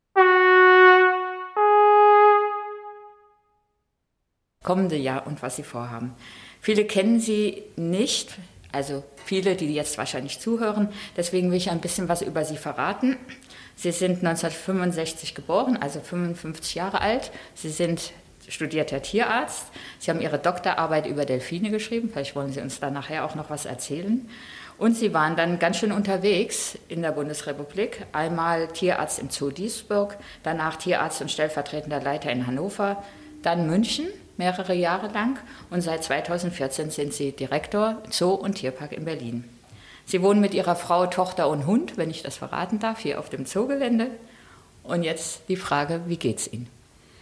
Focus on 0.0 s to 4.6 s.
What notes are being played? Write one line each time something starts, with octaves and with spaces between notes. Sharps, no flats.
F#4
G#4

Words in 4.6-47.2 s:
kommende Jahr und was Sie vorhaben. Viele kennen Sie nicht, also viele, die jetzt wahrscheinlich zuhören. Deswegen will ich ein bisschen was über Sie verraten. Sie sind 1965 geboren, also 55 Jahre alt. Sie sind studierter Tierarzt. Sie haben Ihre Doktorarbeit über Delfine geschrieben. Vielleicht wollen Sie uns da nachher auch noch was erzählen. Und Sie waren dann ganz schön unterwegs in der Bundesrepublik. Einmal Tierarzt im Zoo Duisburg, danach Tierarzt und stellvertretender Leiter in Hannover, dann München mehrere Jahre lang und seit 2014 sind Sie Direktor Zoo und Tierpark in Berlin. Sie wohnen mit Ihrer Frau, Tochter und Hund, wenn ich das verraten darf, hier auf dem Zoogelände. Und jetzt die Frage, wie geht's Ihnen?